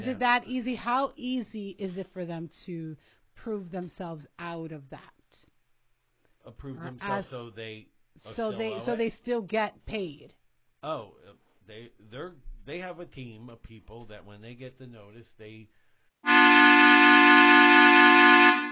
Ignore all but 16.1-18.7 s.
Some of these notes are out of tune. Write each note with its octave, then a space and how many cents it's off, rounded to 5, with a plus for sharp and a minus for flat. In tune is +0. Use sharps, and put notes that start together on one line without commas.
B3 -30 D4 +0 F4 +0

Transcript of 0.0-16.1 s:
Is it that easy? How easy is it for them to prove themselves out of that? approve or themselves as- so they uh, so they so they still get paid. Oh, they they're they have a team of people that when they get the notice, they